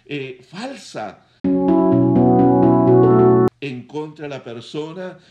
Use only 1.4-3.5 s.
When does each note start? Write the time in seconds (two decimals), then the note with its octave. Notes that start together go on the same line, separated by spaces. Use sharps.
1.44 F#3 C#4
1.68 F#3 E4
1.92 B2 C#4
2.16 F#3 B3
2.39 F#3 C#4
2.63 B2 E4
2.87 B2 F#4
3.03 A4
3.10 A3
3.19 F#4